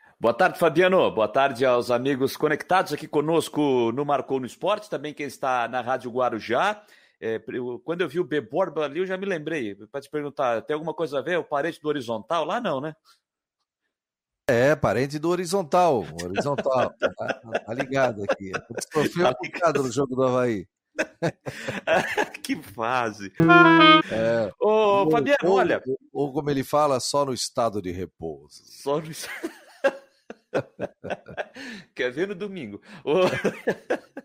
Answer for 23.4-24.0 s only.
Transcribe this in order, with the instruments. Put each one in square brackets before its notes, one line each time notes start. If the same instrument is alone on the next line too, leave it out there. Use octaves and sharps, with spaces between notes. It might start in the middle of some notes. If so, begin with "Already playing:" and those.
Already playing: [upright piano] E3
[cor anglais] F4
E4
D#4